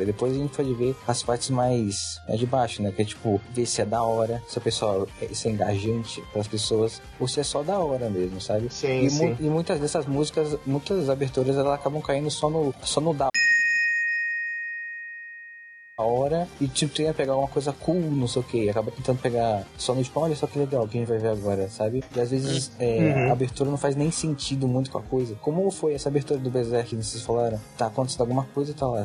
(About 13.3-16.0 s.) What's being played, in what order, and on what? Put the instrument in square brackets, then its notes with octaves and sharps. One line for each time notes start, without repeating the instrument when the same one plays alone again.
[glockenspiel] A#6 D#7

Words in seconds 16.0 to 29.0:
hora e tipo, tenta pegar uma coisa cool, não sei o que. Acaba tentando pegar só no tipo, olha só que legal que a gente vai ver agora, sabe? E às vezes Uhum. é, Uhum. a abertura não faz nem sentido muito com a coisa. Como foi essa abertura do Berserk que vocês falaram? Tá acontecendo alguma coisa, tá lá.